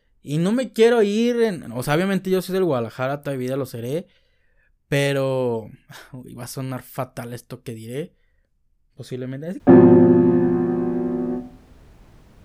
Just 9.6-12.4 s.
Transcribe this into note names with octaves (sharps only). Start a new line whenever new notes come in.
G#1 B2 F3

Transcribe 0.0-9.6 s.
Y no me quiero ir en... O sea, obviamente yo soy del Guadalajara, toda mi vida lo seré. Pero... va a sonar fatal esto que diré. Posiblemente...